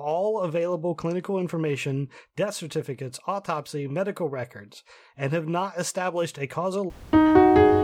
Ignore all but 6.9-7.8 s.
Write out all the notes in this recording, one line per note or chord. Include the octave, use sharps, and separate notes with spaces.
D#4
F#4
G#4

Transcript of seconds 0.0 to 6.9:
all available clinical information, death certificates, autopsy, medical records, and have not established a causal